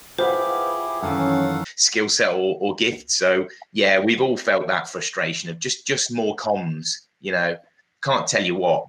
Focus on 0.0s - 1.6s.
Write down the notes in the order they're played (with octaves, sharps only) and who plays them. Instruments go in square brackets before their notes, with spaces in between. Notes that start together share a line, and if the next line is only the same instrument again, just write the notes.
[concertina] E4 G4 G#4 [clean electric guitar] F4 B4 F#5 [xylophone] C5
[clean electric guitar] F#2 D#3 E3 [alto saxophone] C#4 [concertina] A4 F5 F#5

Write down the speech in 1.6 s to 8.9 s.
skill set or, or gift. So yeah, we've all felt that frustration of just just more comms. You know, can't tell you what,